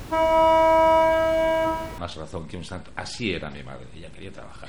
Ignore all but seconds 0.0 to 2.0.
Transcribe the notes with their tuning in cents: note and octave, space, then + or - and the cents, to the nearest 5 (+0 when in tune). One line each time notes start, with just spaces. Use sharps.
E4 -35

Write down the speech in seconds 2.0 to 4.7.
más razón que un santo. Así era mi madre, ella quería trabajar.